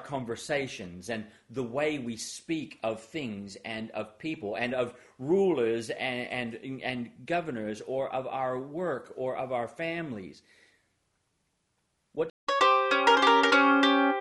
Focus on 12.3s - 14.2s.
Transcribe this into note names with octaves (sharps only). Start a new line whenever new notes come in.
C#5
G4 C5
C#4
A#4
C5
G4 A#4
A#4
C#4 C5
G4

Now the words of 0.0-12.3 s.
conversations and the way we speak of things and of people and of rulers and, and, and, governors or of our work or of our families. What